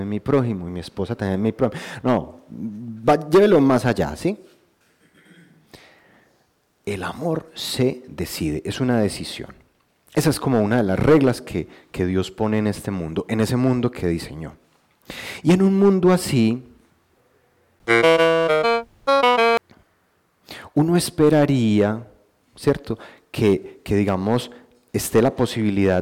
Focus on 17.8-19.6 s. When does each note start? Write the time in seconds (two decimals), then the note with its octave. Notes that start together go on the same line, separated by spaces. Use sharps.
17.88 A#2
18.03 E3
18.18 E3
18.48 D#3
18.63 A#3
19.08 C#4
19.23 B3
19.37 A#3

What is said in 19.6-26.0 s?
uno esperaría, ¿cierto? Que, que, digamos, esté la posibilidad